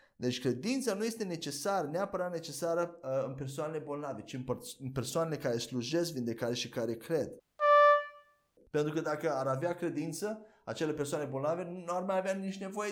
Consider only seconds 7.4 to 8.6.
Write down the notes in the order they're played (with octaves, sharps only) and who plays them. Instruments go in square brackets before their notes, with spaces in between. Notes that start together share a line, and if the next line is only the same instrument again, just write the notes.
[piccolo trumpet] D5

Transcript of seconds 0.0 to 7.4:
Deci credința nu este necesară, neapărat necesară uh, în persoanele bolnave, ci în, în persoanele care slujesc vindecare și care cred.